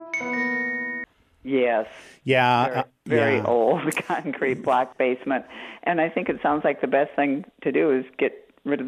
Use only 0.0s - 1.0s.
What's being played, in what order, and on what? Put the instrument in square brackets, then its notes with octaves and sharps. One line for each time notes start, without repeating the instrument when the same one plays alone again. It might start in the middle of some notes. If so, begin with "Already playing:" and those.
Already playing: [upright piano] E4
[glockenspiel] C#7
[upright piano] B3
[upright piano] A#3 [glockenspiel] A#6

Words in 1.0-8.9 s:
Yes. Yeah, very, uh, very yeah. old concrete block basement. And I think it sounds like the best thing to do is get rid of